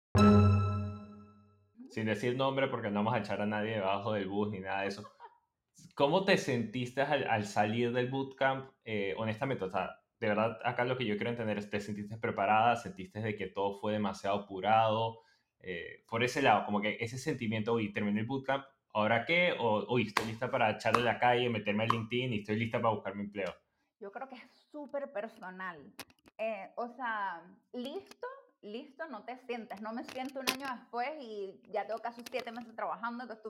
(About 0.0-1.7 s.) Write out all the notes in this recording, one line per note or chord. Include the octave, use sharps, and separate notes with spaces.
G2 G#3 E6